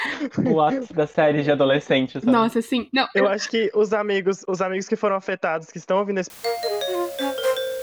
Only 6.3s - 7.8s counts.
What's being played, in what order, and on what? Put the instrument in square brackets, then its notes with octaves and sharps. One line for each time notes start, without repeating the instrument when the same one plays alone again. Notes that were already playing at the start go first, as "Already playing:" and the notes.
[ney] A#4 [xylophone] F5
[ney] A#4 [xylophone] D#5
[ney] G#4
[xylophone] C#5
[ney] F#4
F4
[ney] C#4 [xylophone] C5
[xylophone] A#4
[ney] C5
[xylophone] C5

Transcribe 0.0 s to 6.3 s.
O ápice da série de adolescente, sabe? Nossa, assim. Não, Eu acho que os amigos, os amigos que foram afetados, que estão ouvindo esse